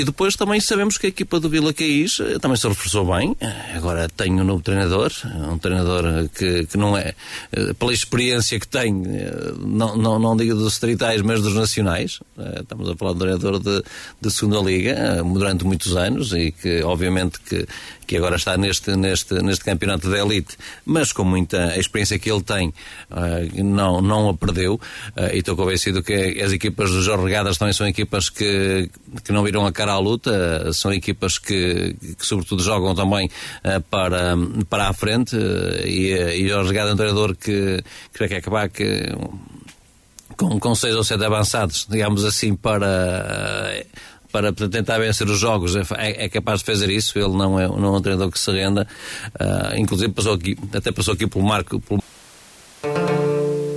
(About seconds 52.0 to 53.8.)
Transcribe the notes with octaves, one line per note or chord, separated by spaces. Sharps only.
D3
F3
D3